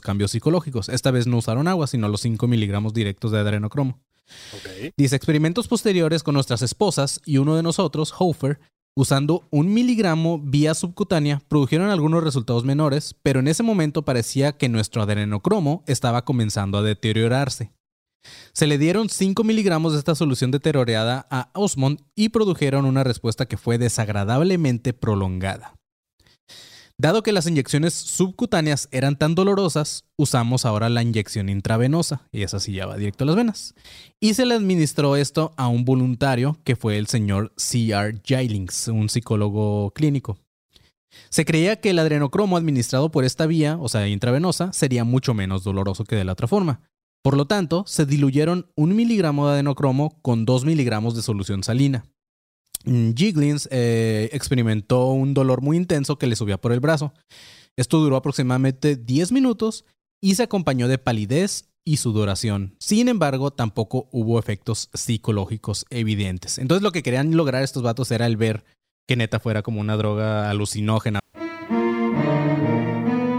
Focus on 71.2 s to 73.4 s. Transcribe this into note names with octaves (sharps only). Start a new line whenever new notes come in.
E4
A#3 F4
D3 E3 D#4
A#2 E3 A#4
B3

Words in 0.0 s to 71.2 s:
cambios psicológicos. Esta vez no usaron agua, sino los 5 miligramos directos de adrenocromo. Ok. Dice, experimentos posteriores con nuestras esposas y uno de nosotros, Hofer, usando un miligramo vía subcutánea, produjeron algunos resultados menores, pero en ese momento parecía que nuestro adrenocromo estaba comenzando a deteriorarse. Se le dieron 5 miligramos de esta solución deteriorada a Osmond y produjeron una respuesta que fue desagradablemente prolongada. Dado que las inyecciones subcutáneas eran tan dolorosas, usamos ahora la inyección intravenosa, y esa sí ya va directo a las venas. Y se le administró esto a un voluntario que fue el señor C.R. Gilings, un psicólogo clínico. Se creía que el adrenocromo administrado por esta vía, o sea, intravenosa, sería mucho menos doloroso que de la otra forma. Por lo tanto, se diluyeron un miligramo de adenocromo con dos miligramos de solución salina. Mm, Giglins eh, experimentó un dolor muy intenso que le subía por el brazo. Esto duró aproximadamente 10 minutos y se acompañó de palidez y sudoración. Sin embargo, tampoco hubo efectos psicológicos evidentes. Entonces lo que querían lograr estos vatos era el ver que neta fuera como una droga alucinógena,